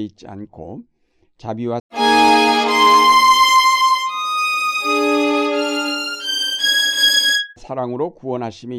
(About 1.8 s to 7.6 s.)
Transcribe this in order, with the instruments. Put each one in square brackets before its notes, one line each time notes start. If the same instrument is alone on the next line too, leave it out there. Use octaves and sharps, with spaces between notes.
[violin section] A#3 D#4 G#4 G#5
C6
D#6
D4 G#4
F6
G6
G#6
G#6